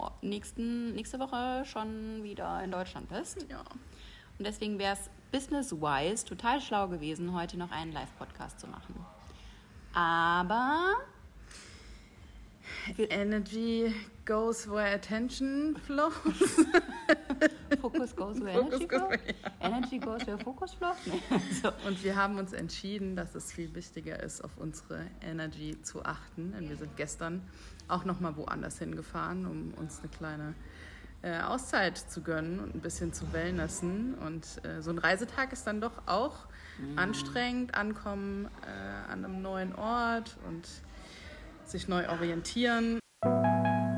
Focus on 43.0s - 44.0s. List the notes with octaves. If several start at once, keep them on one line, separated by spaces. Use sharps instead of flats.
A2 F#3 B3 E5
G#5
G#5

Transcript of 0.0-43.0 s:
nächsten, nächste Woche schon wieder in Deutschland bist. Ja. Und deswegen wäre es business-wise total schlau gewesen, heute noch einen Live-Podcast zu machen. Aber Energy goes where attention flows. Where energy flows. Energy goes where focus flows. Nee. So. Und wir haben uns entschieden, dass es viel wichtiger ist, auf unsere Energy zu achten. Denn wir sind gestern auch noch mal woanders hingefahren, um uns eine kleine äh, Auszeit zu gönnen und ein bisschen zu wellnessen. Und äh, so ein Reisetag ist dann doch auch mhm. anstrengend, ankommen äh, an einem neuen Ort und sich neu orientieren.